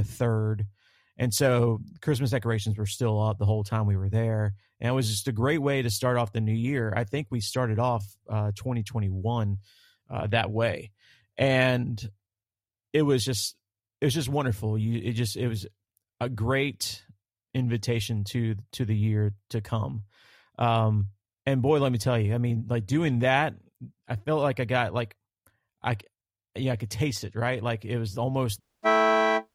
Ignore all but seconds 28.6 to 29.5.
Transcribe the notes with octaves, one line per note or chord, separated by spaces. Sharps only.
A3 E4 E5 G5